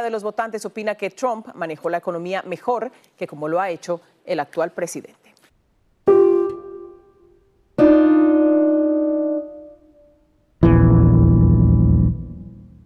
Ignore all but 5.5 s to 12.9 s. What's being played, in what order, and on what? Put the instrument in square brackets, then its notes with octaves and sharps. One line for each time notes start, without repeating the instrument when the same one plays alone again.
[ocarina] F4 [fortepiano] G4
[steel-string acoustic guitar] D4 D#4 F4
[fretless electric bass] D#1 A#1 E2 E3